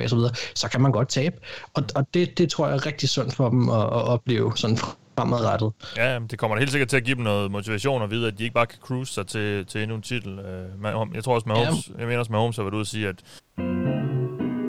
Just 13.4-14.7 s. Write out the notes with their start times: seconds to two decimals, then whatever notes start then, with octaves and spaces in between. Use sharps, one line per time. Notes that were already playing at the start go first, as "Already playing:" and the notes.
13.58 F#2 B3 F4 C5
13.85 C#3 A3 C4 D#4
14.01 C3 F#4
14.39 A3 B3 D#4 G4 G#4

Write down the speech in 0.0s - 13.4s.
osv., så, så kan man godt tabe. Og, og det, det tror jeg er rigtig sundt for dem at, at opleve sådan fremadrettet. Ja, det kommer da helt sikkert til at give dem noget motivation at vide, at de ikke bare kan cruise sig til, til endnu en titel. Øh, jeg tror også, Mahomes, ja. jeg mener også, Mahomes har været ude og sige, at